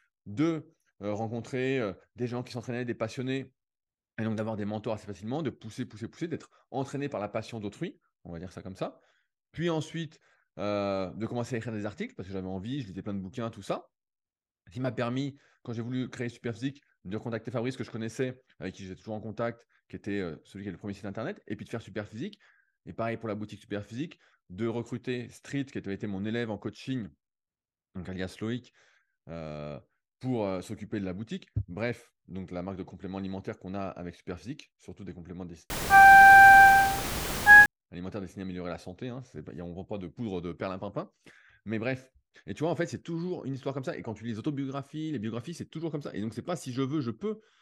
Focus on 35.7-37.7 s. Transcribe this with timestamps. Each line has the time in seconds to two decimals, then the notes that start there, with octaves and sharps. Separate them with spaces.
35.92 G5
37.47 G#5